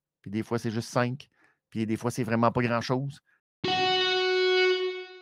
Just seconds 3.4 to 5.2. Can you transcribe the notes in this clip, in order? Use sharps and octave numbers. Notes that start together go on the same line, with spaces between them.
F#4 F#5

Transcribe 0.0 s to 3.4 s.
puis des fois c'est juste 5, puis des fois c'est vraiment pas grand-chose